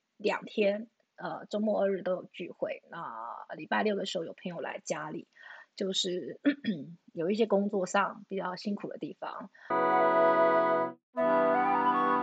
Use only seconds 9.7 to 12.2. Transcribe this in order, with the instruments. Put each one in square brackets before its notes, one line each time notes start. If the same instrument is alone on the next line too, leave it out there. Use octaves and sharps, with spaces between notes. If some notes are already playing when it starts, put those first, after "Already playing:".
Already playing: [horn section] C#3 F#3 B3 E4 B4
[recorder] F#5
E5
[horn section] G2 E3 B3 [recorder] E5
[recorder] F#5
G5
A#5
B5
C#6